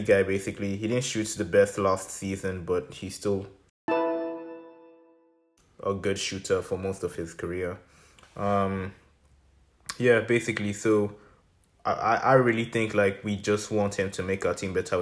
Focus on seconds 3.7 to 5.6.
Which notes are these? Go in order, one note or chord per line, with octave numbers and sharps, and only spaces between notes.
E4 B4 A5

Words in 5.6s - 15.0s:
a good shooter for most of his career. Um, yeah, basically, so I, I I really think like we just want him to make our team better.